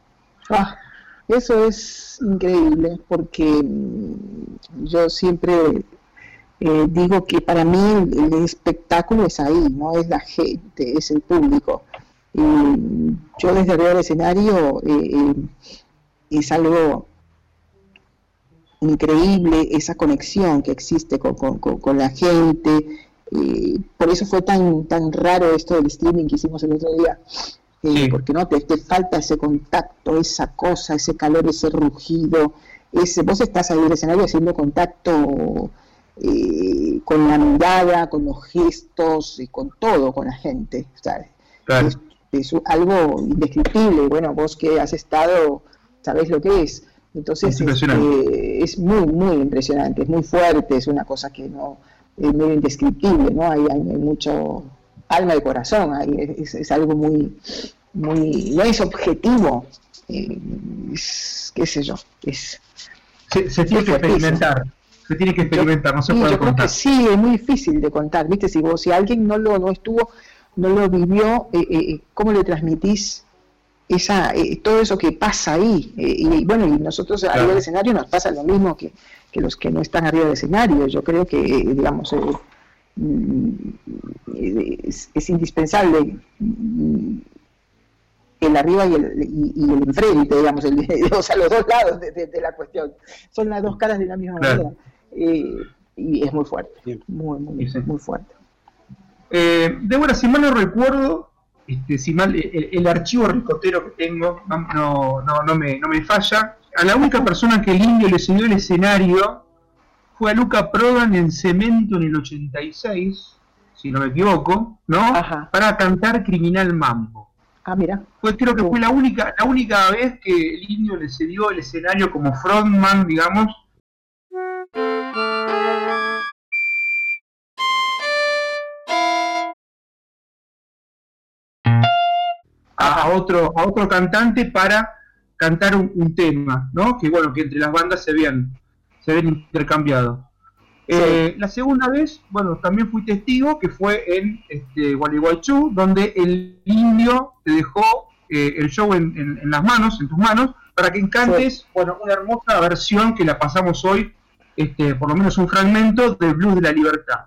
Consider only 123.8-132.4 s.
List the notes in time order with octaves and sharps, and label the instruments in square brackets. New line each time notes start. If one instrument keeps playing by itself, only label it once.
[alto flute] F#4
[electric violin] C4 F5 [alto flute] A4
[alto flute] A3 [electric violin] D6 F6
[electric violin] G#4 E5
D6 G#6
[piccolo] D7
[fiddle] C6
D5
E4 F5
[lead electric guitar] A#2
F5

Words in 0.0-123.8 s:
Ah, eso es increíble porque mm, yo siempre eh, digo que para mí el, espectáculo es ahí, no es la gente, es el público. Y yo desde arriba del escenario eh, eh, es algo increíble esa conexión que existe con, con, la gente. Por eso fue tan, tan raro esto del streaming que hicimos el otro día. Eh, porque no te, te, falta ese contacto, esa cosa, ese calor, ese rugido. Ese, vos estás ahí en el escenario haciendo contacto eh, con la mirada, con los gestos y con todo, con la gente. Es, es, algo indescriptible. Bueno, vos que has estado, sabés lo que es. Entonces es, este, es, muy, muy impresionante, es muy fuerte, es una cosa que no es medio indescriptible, ¿no? Hay, hay mucho alma y corazón, ahí es, es, algo muy, muy, no es objetivo, eh, es, qué sé yo, es... Se, se tiene que experimentar, se tiene que experimentar, no se puede yo contar. sí, es muy difícil de contar, viste, si vos, si alguien no lo, no estuvo, no lo vivió, eh, eh, ¿cómo le transmitís esa, eh, todo eso que pasa ahí. Eh, y bueno, y nosotros arriba del escenario nos pasa lo mismo que, que, los que no están arriba del escenario. Yo creo que, digamos, eh, mm, es, indispensable mm, el arriba y el, y, el enfrente, digamos, el, o sea, los dos lados de, la cuestión. Son las dos caras de la misma manera. y es muy fuerte, muy, muy, muy fuerte. Eh, Débora, si mal no recuerdo, este, si mal el, archivo ricotero que tengo no, no, no, me, no me falla, a la única persona que el indio le subió el escenario fue a Luca Prodan en Cemento en el 86, si no me equivoco, ¿no? Para cantar Criminal Mambo. Ah, mira. Pues creo que fue la única, la única vez que el indio le cedió el escenario como frontman, digamos,